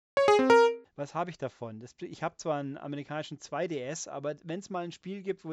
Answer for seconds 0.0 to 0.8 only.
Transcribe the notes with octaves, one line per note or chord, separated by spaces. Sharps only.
C#5
G#4
C4
A#4